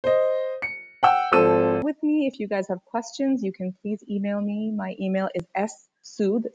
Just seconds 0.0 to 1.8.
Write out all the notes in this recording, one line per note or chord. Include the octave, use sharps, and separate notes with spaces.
C5 D#5
C#7
F#5 G5 E6
G#1 F3 C4 A4 E6 D#7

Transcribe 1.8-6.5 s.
with me, if you guys have questions, you can please email me. My email is ssood,